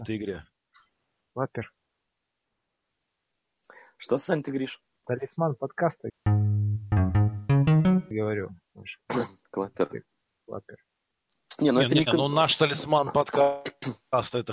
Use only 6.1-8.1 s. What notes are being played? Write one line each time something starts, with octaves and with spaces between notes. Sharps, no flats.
G#2
G#2
F#2
G#2
C#3
D#3
F#3